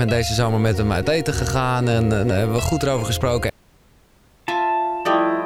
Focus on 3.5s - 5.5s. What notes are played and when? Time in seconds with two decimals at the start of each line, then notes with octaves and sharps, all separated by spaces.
4.48 F4 E5 G#5 A5
5.05 F3 G3 A3 E4 D5 D#5 G5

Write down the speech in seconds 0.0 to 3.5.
moment deze zomer met hem uit eten gegaan. En uh, hebben we goed erover gesproken.